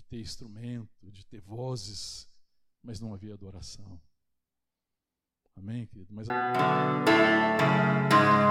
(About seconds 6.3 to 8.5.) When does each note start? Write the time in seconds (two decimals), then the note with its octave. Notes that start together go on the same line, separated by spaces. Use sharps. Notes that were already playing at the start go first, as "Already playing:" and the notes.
Already playing: B2 B3
6.54 F#2 D3
7.07 A2 A3
7.59 F#2 C#3
8.11 G#2 G#3